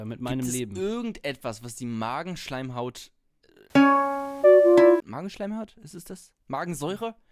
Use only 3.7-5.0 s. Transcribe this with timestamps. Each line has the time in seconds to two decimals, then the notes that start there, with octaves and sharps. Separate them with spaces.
3.75 C#4 C#5 G#5
4.44 F#4 D5
4.63 F4
4.77 E4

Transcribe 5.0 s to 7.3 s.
Magenschleimhaut, ist es das? Magensäure?